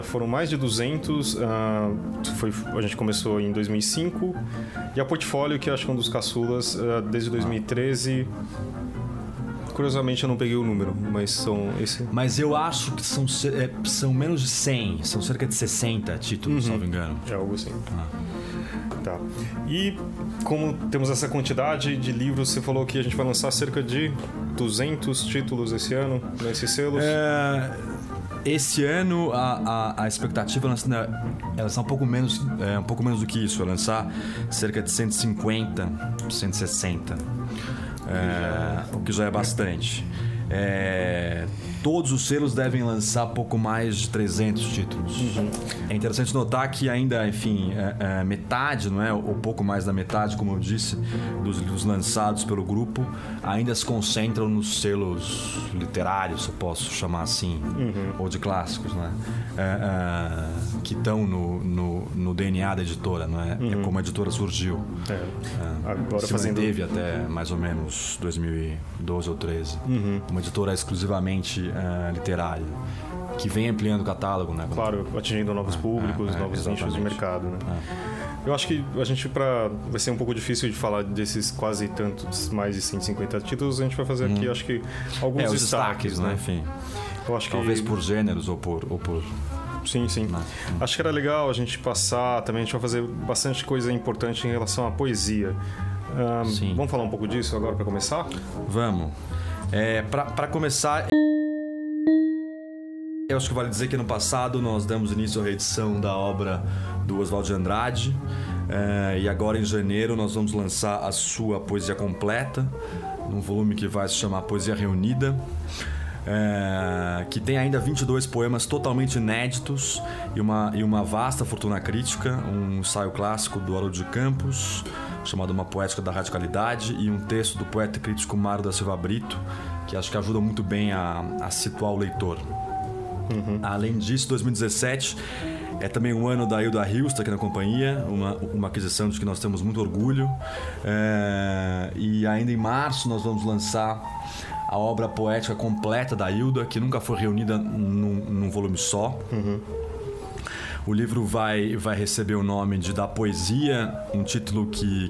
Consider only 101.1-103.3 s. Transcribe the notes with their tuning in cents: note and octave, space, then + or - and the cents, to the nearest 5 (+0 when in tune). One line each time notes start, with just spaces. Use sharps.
D#4 -40
D#4 +25